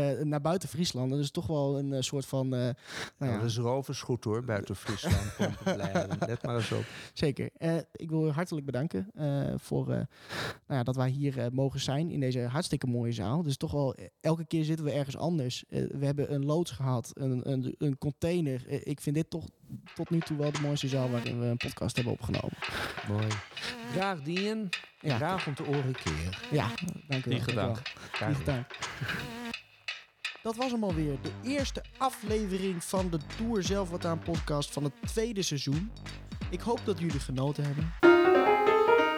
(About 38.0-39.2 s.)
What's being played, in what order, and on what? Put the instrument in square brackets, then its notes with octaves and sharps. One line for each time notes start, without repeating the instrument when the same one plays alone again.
[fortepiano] D#4 [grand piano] F4
[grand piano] F#4
[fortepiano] C4
[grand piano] G#4
[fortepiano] G#4 [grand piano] A4
[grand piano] A#4
[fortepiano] D#4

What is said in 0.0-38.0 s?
uh, naar buiten Friesland. Dat is toch wel een uh, soort van... Uh, nou ja. dat is roversgoed hoor, buiten Friesland. Let maar eens op. Zeker. ik wil u hartelijk bedanken voor nou ja, dat wij hier mogen zijn in deze hartstikke mooie zaal. Dus toch wel, elke keer zitten we ergens anders. we hebben een loods gehad, een, een, een container. ik vind dit toch tot nu toe wel de mooiste zaal waarin we een podcast hebben opgenomen. Mooi. Graag dien. Ja. Graag om te oren keer. Ja, dank u wel. gedaan. Graag gedaan. Dat was hem alweer. De eerste aflevering van de Tour Zelf Wat Aan podcast van het tweede seizoen. Ik hoop dat jullie genoten hebben.